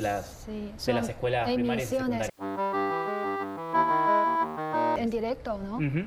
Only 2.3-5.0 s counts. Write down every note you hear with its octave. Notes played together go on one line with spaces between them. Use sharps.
G2
G3
G2 G4
E3
G#3
G2
G2
E3
D#2 E4
D#3
G#3
D#2
D#2
D#3
A#2 D#4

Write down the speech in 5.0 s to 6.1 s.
en directo, ¿no?